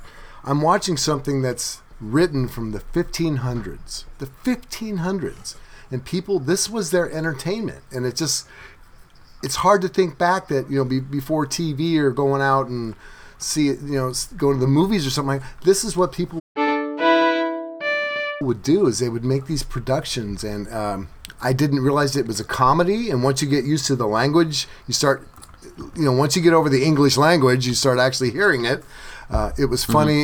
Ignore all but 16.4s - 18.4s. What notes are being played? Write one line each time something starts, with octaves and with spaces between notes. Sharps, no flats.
D4 A4
E4 B4
D5